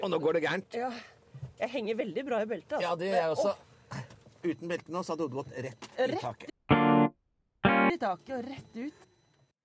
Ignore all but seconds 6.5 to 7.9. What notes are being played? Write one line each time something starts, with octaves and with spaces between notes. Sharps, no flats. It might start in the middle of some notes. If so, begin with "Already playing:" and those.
D3 F#3 A#3 D4 F4
G3 A#3 C#4 F4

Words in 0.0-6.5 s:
Og nå går det gærent. Ja. Jeg henger veldig bra i beltet. Altså. Ja, det gjør jeg også. Uten belte nå, så hadde hodet gått rett i Rett taket.